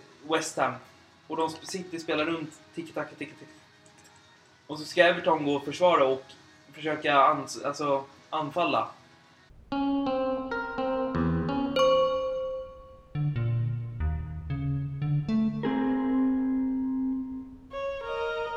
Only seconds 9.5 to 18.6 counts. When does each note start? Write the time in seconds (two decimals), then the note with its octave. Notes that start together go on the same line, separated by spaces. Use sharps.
9.72 C#4
10.06 C4
10.51 A#4
10.78 C4
11.15 E2
11.49 C#4
11.76 C5 C#6
13.15 D3
13.36 A#2
14.00 D#2
14.50 C#3
15.02 D3
15.29 A3
15.63 C4 G#4 A#4
17.72 C#5
18.04 A#4 D#5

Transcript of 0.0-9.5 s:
West Ham. Och de City spelar runt tiki-taka, tiki-taka. Och så ska Everton gå och försvara och försöka ans- alltså, anfalla.